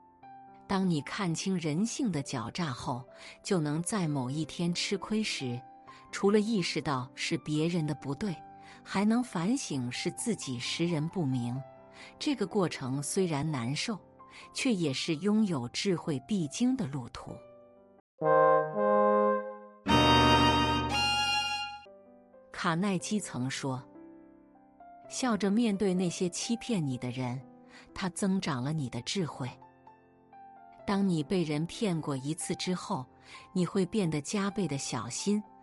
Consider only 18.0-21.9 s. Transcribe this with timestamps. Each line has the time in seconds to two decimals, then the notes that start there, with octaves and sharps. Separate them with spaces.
18.21 D#3 C5
18.74 G#3 C5
19.86 D#2 B2 D4 A#5 D#6 G6
20.89 G#5 F6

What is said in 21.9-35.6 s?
卡耐基曾说：“笑着面对那些欺骗你的人，他增长了你的智慧。当你被人骗过一次之后，你会变得加倍的小心，